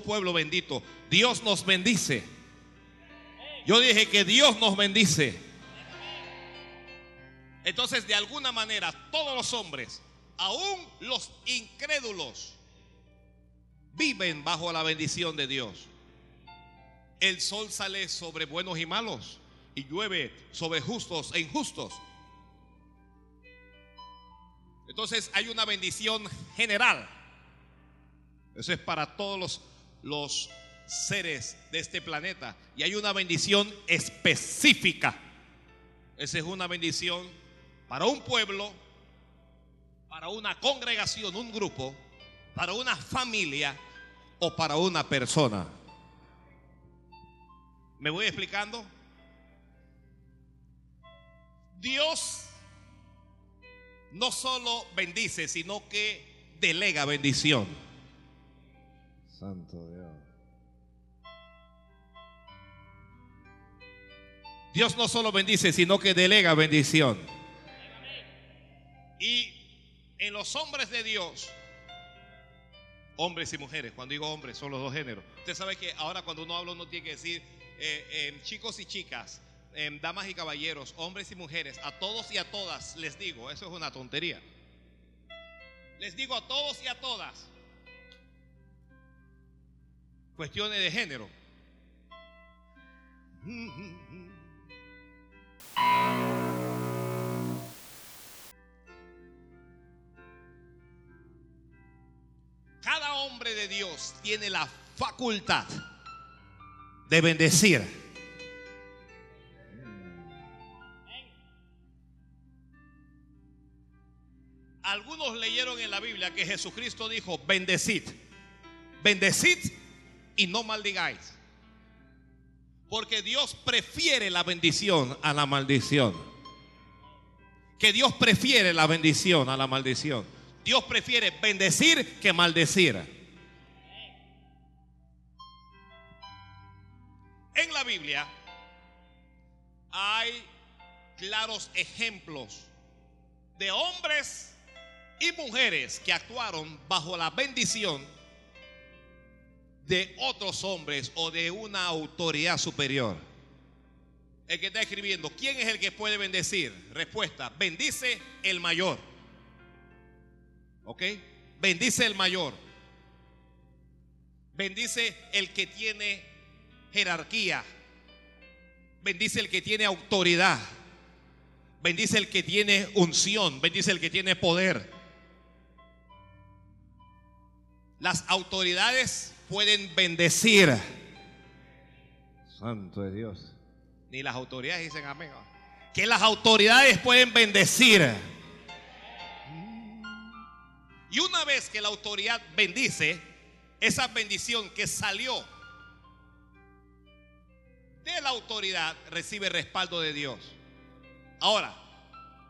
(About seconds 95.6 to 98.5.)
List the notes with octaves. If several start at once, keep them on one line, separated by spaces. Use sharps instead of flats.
B1 B5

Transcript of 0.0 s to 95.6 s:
pueblo bendito. Dios nos bendice. Yo dije que Dios nos bendice. Entonces, de alguna manera, todos los hombres, aún los incrédulos, viven bajo la bendición de Dios. El sol sale sobre buenos y malos y llueve sobre justos e injustos. Entonces hay una bendición general. Eso es para todos los, los seres de este planeta. Y hay una bendición específica. Esa es una bendición para un pueblo, para una congregación, un grupo, para una familia o para una persona. ¿Me voy explicando? Dios no solo bendice, sino que delega bendición. Santo Dios. Dios no solo bendice, sino que delega bendición. Y en los hombres de Dios, hombres y mujeres, cuando digo hombres, son los dos géneros. Usted sabe que ahora cuando uno habla, uno tiene que decir eh, em, chicos y chicas, em, damas y caballeros, hombres y mujeres, a todos y a todas les digo, eso es una tontería. Les digo a todos y a todas. Cuestiones de género.